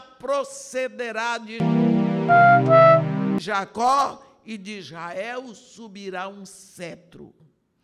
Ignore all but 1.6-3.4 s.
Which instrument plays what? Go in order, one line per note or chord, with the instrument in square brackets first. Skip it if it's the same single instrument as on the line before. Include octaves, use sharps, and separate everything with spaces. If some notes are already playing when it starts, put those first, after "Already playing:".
Already playing: [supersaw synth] E3 G3 A#3
[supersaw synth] C3 D#3 G3 [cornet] F5
[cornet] E5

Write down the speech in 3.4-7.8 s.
Jacó e de Israel subirá um cetro.